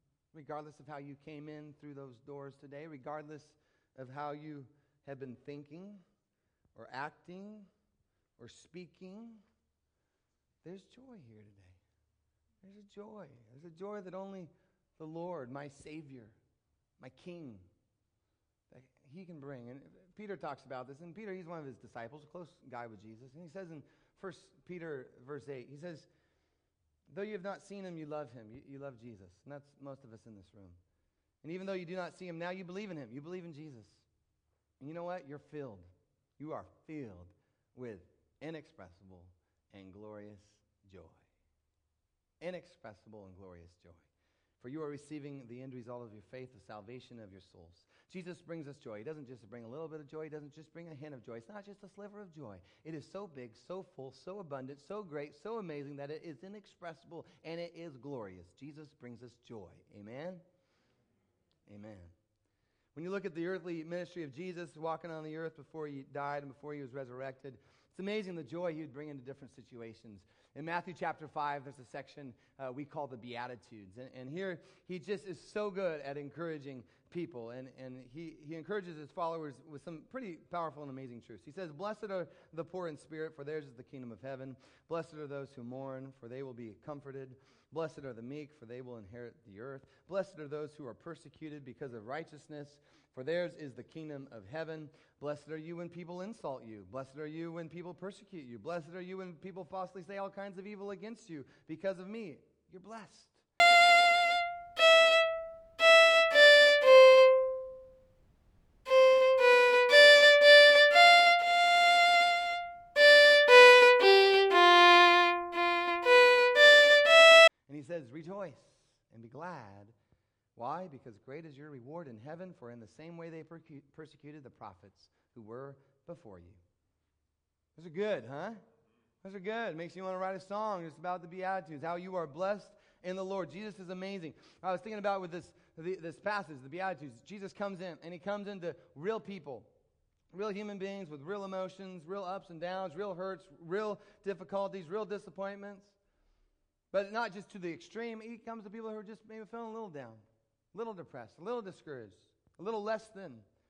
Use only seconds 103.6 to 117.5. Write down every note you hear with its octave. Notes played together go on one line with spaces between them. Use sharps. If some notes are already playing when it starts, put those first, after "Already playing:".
Already playing: F5
E5
E5
D5
C5
C5
B4
D5
D5
F5
F5
D5
B4
G4
F4
F4
B4
D5
E5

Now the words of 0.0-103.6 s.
regardless of how you came in through those doors today, regardless of how you have been thinking or acting or speaking, there's joy here today. There's a joy. There's a joy that only the Lord, my Savior, my King, He can bring. And Peter talks about this. And Peter, he's one of his disciples, a close guy with Jesus. And he says in 1 Peter, verse 8, he says, Though you have not seen him, you love him. You, you, love Jesus. And that's most of us in this room. And even though you do not see him now, you believe in him. You believe in Jesus. And you know what? You're filled. You are filled with inexpressible and glorious joy. Inexpressible and glorious joy for you are receiving the end result of your faith, the salvation of your souls. Jesus brings us joy. He doesn't just bring a little bit of joy, He doesn't just bring a hint of joy. It's not just a sliver of joy. It is so big, so full, so abundant, so great, so amazing that it is inexpressible and it is glorious. Jesus brings us joy. Amen? Amen. When you look at the earthly ministry of Jesus walking on the earth before he died and before he was resurrected, it's amazing the joy he would bring into different situations. In Matthew chapter 5, there's a section uh, we call the Beatitudes. And, and, here, he just is so good at encouraging people. And, and he, he encourages his followers with some pretty powerful and amazing truths. He says, Blessed are the poor in spirit, for theirs is the kingdom of heaven. Blessed are those who mourn, for they will be comforted. Blessed are the meek, for they will inherit the earth. Blessed are those who are persecuted because of righteousness, for theirs is the kingdom of heaven. Blessed are you when people insult you. Blessed are you when people persecute you. Blessed are you when people falsely say all kinds of evil against you because of me. You're blessed.